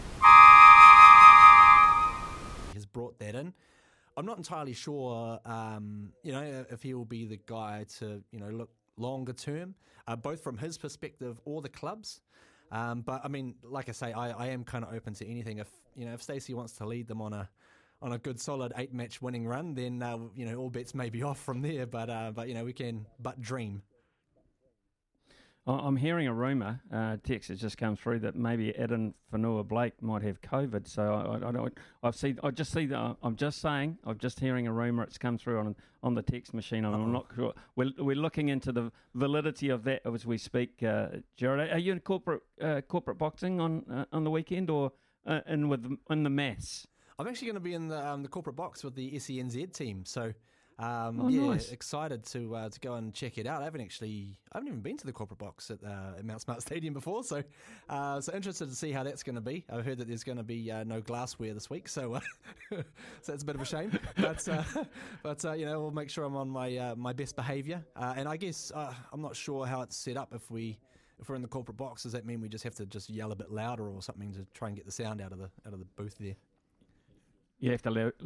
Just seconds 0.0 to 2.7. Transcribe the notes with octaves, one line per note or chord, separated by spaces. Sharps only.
G#5 A#5 C6 D6 D#6